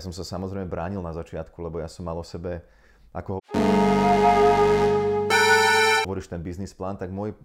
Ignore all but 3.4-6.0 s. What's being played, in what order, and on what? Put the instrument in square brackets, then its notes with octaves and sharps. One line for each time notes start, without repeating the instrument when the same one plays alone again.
[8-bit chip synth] G1 [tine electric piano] G2 A3 [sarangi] G#4 [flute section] F5 A#5
[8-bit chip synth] A4 G5 [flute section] A#5 F#6